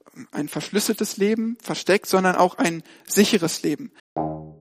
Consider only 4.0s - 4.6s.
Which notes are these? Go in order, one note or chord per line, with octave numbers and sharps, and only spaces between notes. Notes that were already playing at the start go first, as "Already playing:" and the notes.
D#2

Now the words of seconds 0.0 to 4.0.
ein verschlüsseltes Leben versteckt, sondern auch ein sicheres Leben.